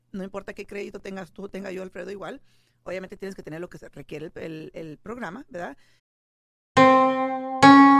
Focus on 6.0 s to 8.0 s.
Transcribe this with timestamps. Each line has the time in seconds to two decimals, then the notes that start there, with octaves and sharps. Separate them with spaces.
6.77 C4
7.62 C#4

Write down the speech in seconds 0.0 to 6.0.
no importa qué crédito tengas tú, tenga yo, Alfredo, igual. Obviamente tienes que tener lo que se requiere el, programa, ¿verdad?